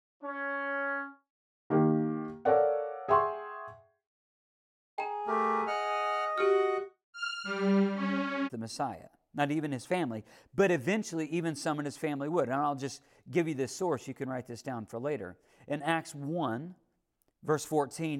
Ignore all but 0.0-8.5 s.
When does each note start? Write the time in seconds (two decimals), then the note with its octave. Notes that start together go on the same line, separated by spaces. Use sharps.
0.23 C#4
1.70 D#3 A#3 G4
2.45 A4 A#4 C#5 D5 F5 F#5
3.08 G#4 E5 F#5 G5 C6 C#6
4.98 G#4 G5 A#5
5.27 A3 G4 A#4
5.67 D#5 F#5 F6
6.38 F#4 G4 F#5 F6
7.13 F6
7.44 G3
7.94 C#4